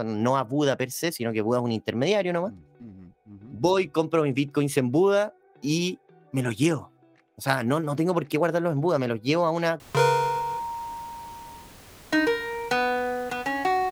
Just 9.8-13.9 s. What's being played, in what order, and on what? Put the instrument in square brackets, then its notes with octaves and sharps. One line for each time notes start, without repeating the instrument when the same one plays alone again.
[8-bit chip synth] C#3 A#4 B4 [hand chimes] A#5 C6
[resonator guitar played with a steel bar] D#4
A#4
B3
B3
C#4
F#4